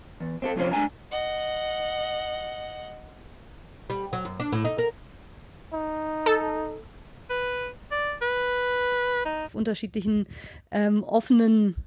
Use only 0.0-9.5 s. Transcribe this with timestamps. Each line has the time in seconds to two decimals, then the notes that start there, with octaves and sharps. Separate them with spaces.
0.20 E2
0.42 C4 F4 A4
0.56 F2 C3 F3 C#4 F4 C5
0.71 G#3 D4 G#5 A#5
1.09 D#5 F#5
3.90 G3
4.13 F#3
4.25 F#2
4.40 D4
4.52 A2
4.65 D#4
4.78 A#4
5.73 D#4
6.26 A4
7.30 B4
7.92 D5
8.22 B4
9.25 D#4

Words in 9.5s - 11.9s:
unterschiedlichen ähm, offenen